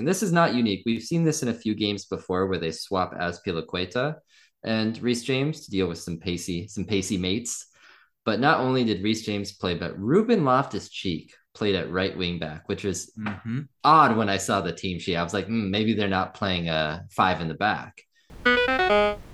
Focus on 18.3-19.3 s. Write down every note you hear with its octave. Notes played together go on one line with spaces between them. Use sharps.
B3
B4
C4
F#4
G#3